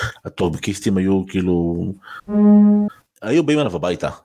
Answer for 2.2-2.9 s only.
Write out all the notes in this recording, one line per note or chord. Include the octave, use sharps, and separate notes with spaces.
G#3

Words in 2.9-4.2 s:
היו באים אליו הביתה